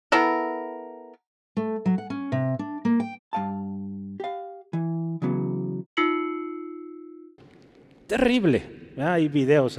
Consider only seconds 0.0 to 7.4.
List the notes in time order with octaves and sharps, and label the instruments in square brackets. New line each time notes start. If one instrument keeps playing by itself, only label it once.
[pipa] B3 E4 A4 A#4
[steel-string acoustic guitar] A3
F#3
F#5
C#4
C3
D4
A#3
G5
[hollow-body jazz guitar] G2 F5 A5
G4 F5
E3
C#3 E3 F#3 B3
[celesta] D#4 F4 E6 C7 C#7 F#7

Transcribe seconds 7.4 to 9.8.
Terrible. Hay videos